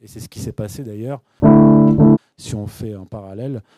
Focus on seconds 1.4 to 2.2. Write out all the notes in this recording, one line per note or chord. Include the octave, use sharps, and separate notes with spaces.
D3 A3 E4
D3 A3 E4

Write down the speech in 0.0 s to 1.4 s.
Et c'est ce qui s'est passé d'ailleurs,